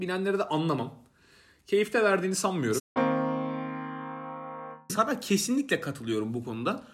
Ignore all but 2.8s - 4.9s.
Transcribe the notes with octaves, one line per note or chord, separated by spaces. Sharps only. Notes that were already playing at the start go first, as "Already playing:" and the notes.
D#3 A#3 C4